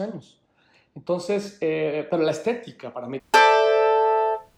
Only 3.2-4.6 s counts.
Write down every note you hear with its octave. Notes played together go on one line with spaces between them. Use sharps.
A4 C5 D5 E5